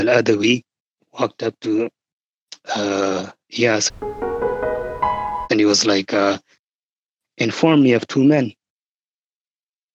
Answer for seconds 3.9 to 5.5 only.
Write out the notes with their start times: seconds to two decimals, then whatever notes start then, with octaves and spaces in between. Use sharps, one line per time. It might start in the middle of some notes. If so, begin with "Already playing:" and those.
4.02 G#4
4.22 F#4 A#4
4.42 G#4 B4
4.63 B4 D#5
5.02 G#5 B5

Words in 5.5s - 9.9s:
and he was like, uh, inform me of two men.